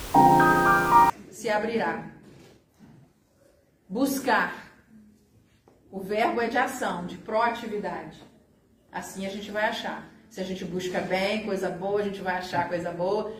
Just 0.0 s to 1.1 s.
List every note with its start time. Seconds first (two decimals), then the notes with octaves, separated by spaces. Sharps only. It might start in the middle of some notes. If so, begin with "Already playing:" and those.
0.14 D3 F3 G#3 C4 G5 A#5
0.40 D#6 G6
0.66 D6 F6
0.91 A#5 D6